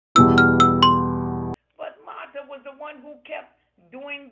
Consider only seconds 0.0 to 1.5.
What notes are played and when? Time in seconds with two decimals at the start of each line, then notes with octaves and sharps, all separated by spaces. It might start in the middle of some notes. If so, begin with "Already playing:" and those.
0.15 E2 B2 G3 B3 E4 E6
0.38 F6
0.60 E6
0.83 C6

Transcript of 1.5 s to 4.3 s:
But Martha was the one who kept doing